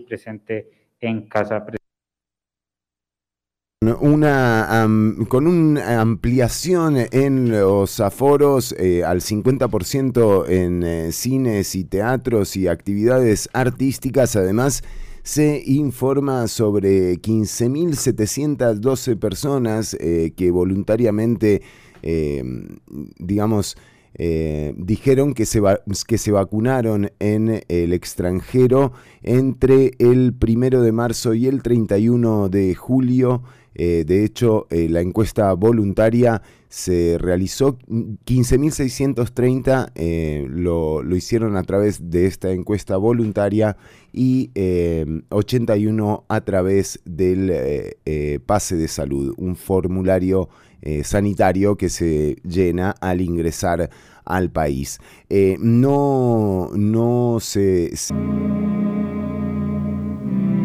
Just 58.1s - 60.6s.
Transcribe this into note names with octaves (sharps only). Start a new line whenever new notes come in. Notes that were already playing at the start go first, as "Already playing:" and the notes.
Already playing: F2 D3 G#3
D2 C3 E3 G3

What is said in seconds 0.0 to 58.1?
presente en casa. Una, con una ampliación en los aforos eh, al 50% en eh, cines y teatros y actividades artísticas, además se informa sobre 15.712 personas que voluntariamente eh, digamos, eh, dijeron que se, que se vacunaron en el extranjero entre el primero de marzo y el 31 de julio. Eh, de hecho, la encuesta voluntaria se realizó 15.630, lo, lo, hicieron a través de esta encuesta voluntaria y 81 a través del pase de salud, un formulario eh, sanitario que se llena al ingresar al país. Eh, no, no se,